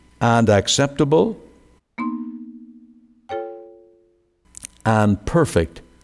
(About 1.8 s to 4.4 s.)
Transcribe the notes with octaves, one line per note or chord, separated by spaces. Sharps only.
A#3 B3 D#4 C6
F4 A4 C#5 G5